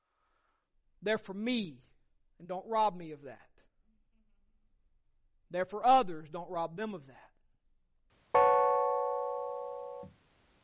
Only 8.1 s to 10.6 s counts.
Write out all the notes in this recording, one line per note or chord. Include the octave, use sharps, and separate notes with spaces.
B4 C#5 F#5 A5 C#6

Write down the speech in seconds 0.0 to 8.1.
They're for me, and don't rob me of that. They're for others, don't rob them of that.